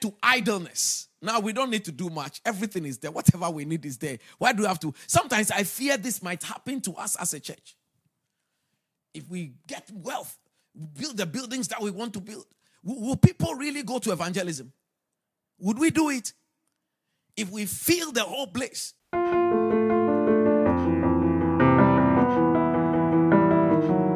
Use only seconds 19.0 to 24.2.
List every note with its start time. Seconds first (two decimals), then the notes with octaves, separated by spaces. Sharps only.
19.13 F4
19.32 F4
19.51 A3
19.70 A3
19.90 F4
20.07 D4
20.27 A3
20.46 D4
20.66 F2
20.85 E3
21.03 F2
21.22 E3
21.41 E3
21.60 C3
21.79 G3
21.98 C3
22.17 B3
22.36 E3
22.55 E4
22.74 E3
22.93 E3
23.12 E3
23.32 G3
23.51 E4
23.70 D#3
23.89 F#3